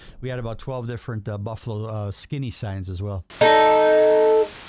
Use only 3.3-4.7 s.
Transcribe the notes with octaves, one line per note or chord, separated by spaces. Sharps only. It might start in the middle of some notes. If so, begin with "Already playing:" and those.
D#4 A4